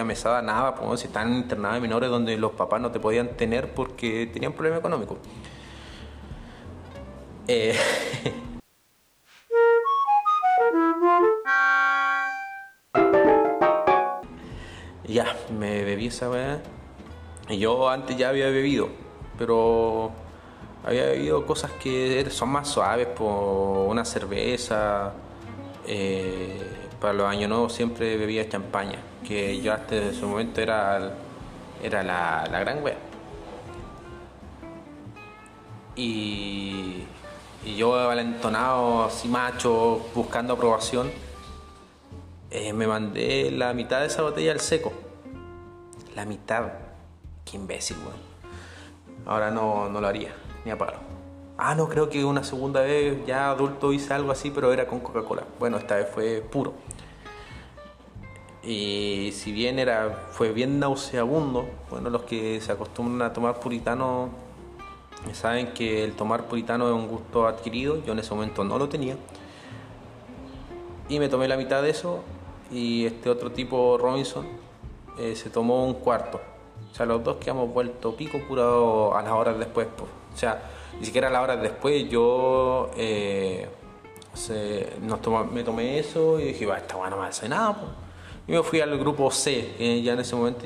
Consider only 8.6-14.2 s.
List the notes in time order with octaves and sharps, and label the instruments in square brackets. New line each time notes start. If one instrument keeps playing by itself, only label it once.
[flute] A#4
C#6
G#5
D#6
F#5
A#4
E4
F4
A4
[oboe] C#4 [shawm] G5
[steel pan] E4 G4 E5 F5 E6
G4 D5 A5
D#4 A4 G#5
F5
F4 D#5 G5 A#5 C#6 E6
F#4 C#5 G#5 D6